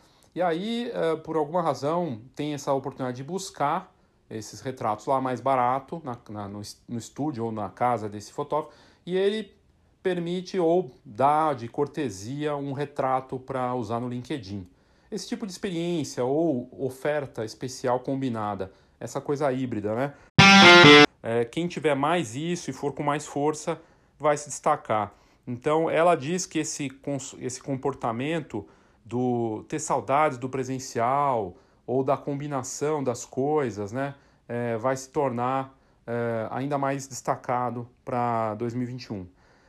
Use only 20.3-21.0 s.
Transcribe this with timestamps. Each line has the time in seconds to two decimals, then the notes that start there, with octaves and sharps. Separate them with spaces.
20.39 G3
20.62 F3
20.84 D3